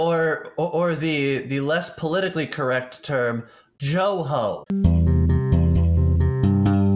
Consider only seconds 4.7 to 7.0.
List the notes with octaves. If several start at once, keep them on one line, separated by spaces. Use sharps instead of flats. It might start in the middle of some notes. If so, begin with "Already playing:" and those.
Already playing: G3
E2
C3
C3
E2
E2
C3
C3
G2
G2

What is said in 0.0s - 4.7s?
Or, or, or the, the less politically correct term, Joho.